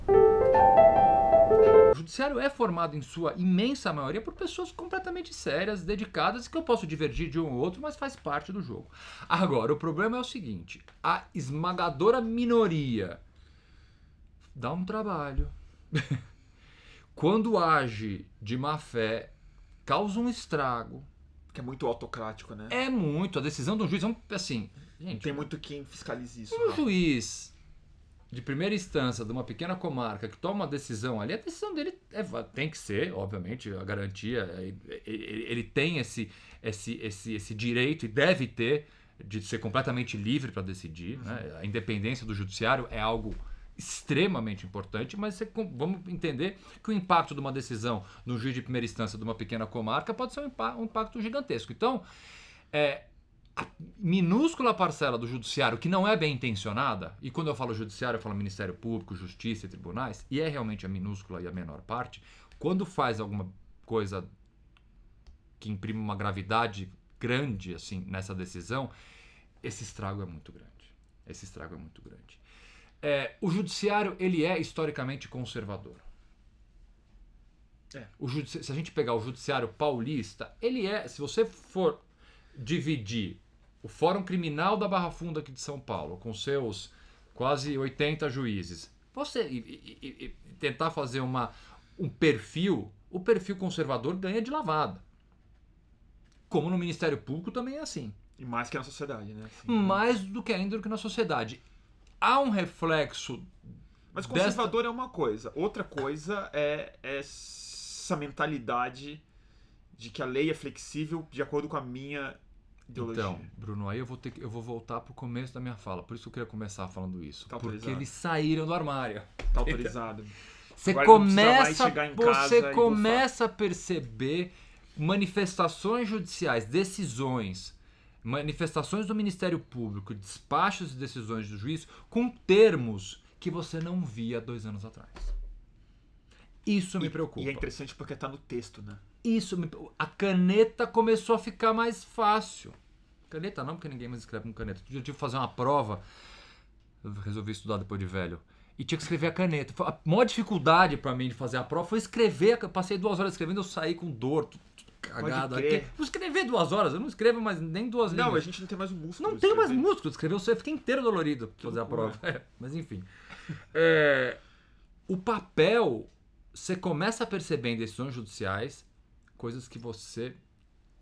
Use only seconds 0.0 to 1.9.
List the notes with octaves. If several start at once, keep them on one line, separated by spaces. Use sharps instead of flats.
G4
A4
C5
A5
G5
E5
G5
E5
A4
C5
A4
C5